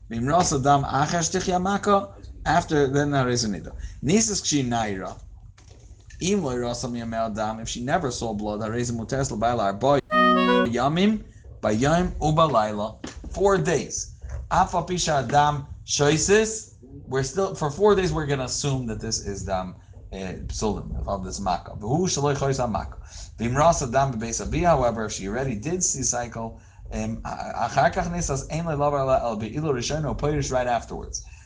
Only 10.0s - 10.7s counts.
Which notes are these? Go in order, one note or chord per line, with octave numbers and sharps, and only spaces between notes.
F#3 B3 F#4 D#5
C#5
B4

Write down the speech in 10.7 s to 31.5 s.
yamim bayam ubalayla. Four days. Afa pisha dam shoisis. We're still for four days. We're gonna assume that this is dam psulim of this makkah. V'hu shaloi chois makkah. V'imras adam bebeis abiyah. However, if she already did see cycle, um, kach nisas ein el be'ilu rishon or poirish right afterwards.